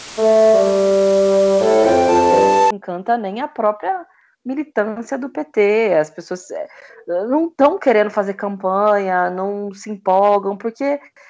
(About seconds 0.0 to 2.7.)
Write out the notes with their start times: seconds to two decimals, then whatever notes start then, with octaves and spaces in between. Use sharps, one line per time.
0.18 A3
0.53 G3
1.60 A2 A4
1.84 F2 G5
2.08 F2 A5
2.31 G2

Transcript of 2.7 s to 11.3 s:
encanta nem a própria militância do PT. As pessoas é, não estão querendo fazer campanha, não se empolgam, porque